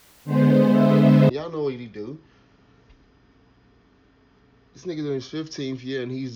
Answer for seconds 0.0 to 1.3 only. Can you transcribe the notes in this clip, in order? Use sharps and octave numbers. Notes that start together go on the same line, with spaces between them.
D3 G#3 B3 C5
E5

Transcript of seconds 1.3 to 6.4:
Y'all know what he do. This nigga's in his 15th year and he's